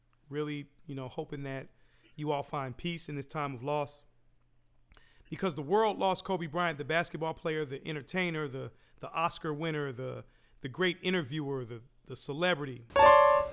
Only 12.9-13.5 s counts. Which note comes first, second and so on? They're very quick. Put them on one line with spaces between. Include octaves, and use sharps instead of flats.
C#5 A5 D5 C6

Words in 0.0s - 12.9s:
really, you know, hoping that you all find peace in this time of loss. Because the world lost Kobe Bryant, the basketball player, the entertainer, the the Oscar winner, the the great interviewer, the the celebrity.